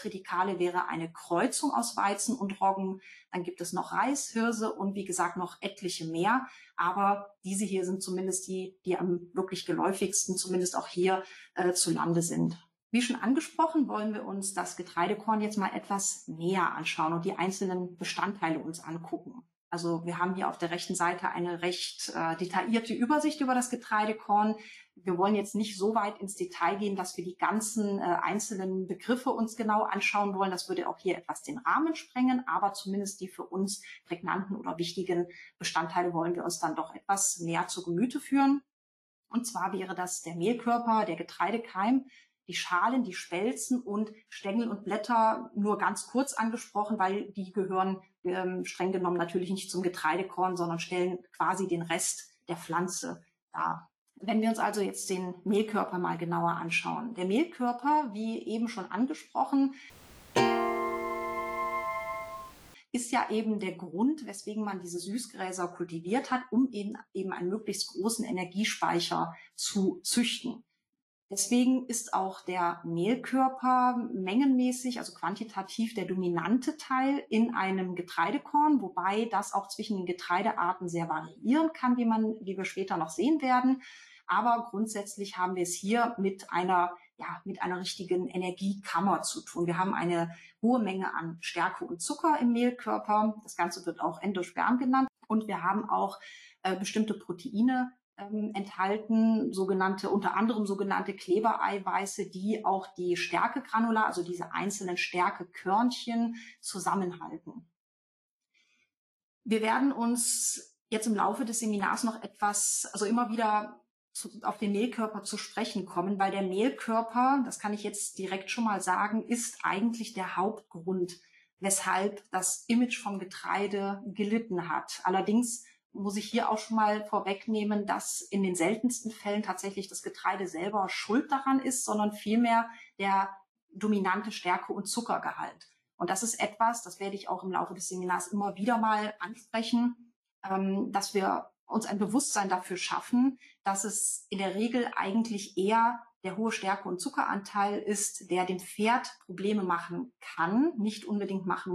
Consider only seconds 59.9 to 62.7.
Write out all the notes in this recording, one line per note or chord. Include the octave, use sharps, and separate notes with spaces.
A#3 F4 G4 E5 A5 C6